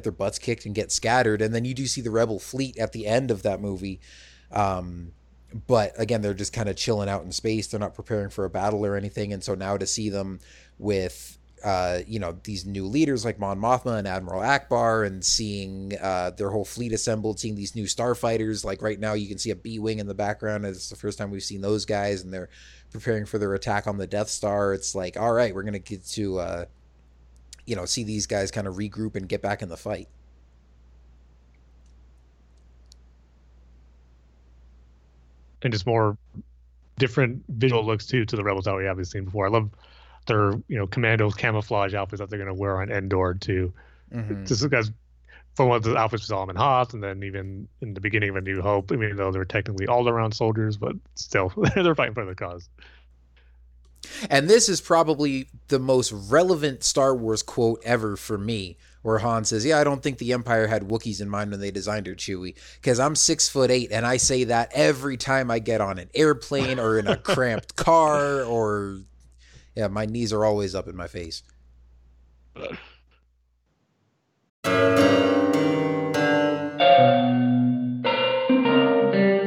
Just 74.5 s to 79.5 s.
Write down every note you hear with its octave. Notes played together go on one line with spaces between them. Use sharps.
F#2 A2 E5
G2 C#3 G4 A#5
D#3
D3
C5 C#5 F5
B2
B4 C5 A#5
C4
C#2 A#4 A#5
G3